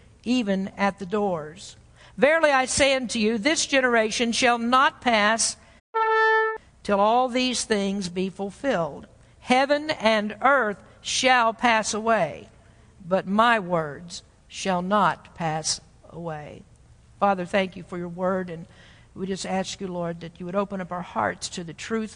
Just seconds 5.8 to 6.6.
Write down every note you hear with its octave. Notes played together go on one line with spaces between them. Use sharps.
A4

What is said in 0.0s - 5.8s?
even at the doors. Verily I say unto you, this generation shall not pass